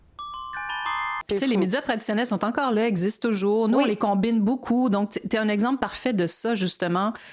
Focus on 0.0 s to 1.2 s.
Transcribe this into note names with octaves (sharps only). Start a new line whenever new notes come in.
D6
C6
G#5 F#6 G6 A6
A5 B5 A6 G7
A#5 C6 D6 D#6 C7
C7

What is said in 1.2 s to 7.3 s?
tu sais, les médias traditionnels sont encore là, existent toujours. Nous, on les combine beaucoup. Donc, tu es un exemple parfait de ça, justement.